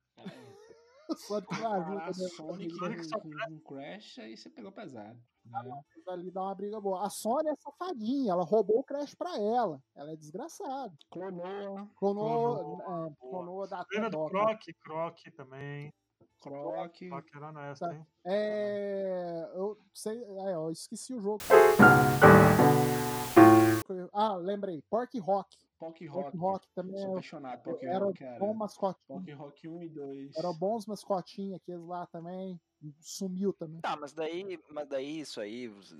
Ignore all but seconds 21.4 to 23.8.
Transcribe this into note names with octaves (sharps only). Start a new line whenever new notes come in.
F#4 G#4 A4 C5 E5
C#2 G#2 B2 F6
A1 D#2 G3 G4 A4 F#6
B2 D3
A2 F4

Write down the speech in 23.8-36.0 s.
que eu- ah, lembrei. Pork Rock. Pock Rock. Rock também Sou é- apaixonado por Pock era Rock, cara. bom mascotinho. Pock Rock 1 e 2. Eram bons mascotinhos aqueles lá também. Sumiu também. Tá, mas daí, mas daí isso aí,